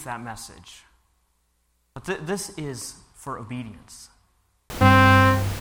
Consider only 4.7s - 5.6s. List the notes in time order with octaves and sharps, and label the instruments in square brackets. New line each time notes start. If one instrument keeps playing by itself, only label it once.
[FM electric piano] G2 [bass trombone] C4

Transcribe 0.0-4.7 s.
that message. But th- this is for obedience.